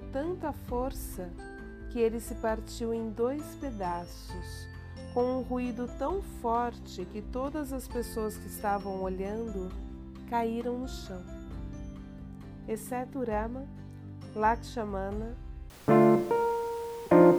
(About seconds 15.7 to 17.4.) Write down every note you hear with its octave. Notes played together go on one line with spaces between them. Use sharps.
D3 A3 D4 F4
A#4
F3 D4 D#4 F4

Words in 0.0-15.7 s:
tanta força que ele se partiu em dois pedaços com um ruído tão forte que todas as pessoas que estavam olhando caíram no chão, exceto Rama, Lakshmana,